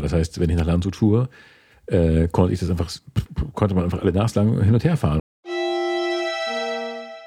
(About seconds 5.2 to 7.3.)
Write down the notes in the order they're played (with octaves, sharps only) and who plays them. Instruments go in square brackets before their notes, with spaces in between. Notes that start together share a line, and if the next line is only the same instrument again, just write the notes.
[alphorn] F4 [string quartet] E5 G5
[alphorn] A#3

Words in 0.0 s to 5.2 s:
Das heißt, wenn ich nach Landshut fuhr, äh, konnte ich das einfach, konnte man einfach alle nachslang hin und her fahren.